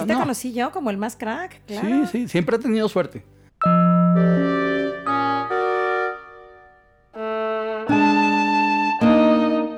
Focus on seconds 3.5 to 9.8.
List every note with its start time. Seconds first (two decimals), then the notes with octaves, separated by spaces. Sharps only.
3.62 F3 D#5 E6
4.16 D2 G4 D5
4.37 C#4
5.07 A#2 C#4 D#6
5.51 F#4 A#4 D5
7.16 A3
7.89 G#3 D4 A5
9.01 A#3 D4 D#4 D#5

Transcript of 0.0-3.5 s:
Así te No. conocí yo como el más crack, claro. Sí, sí, siempre he tenido suerte.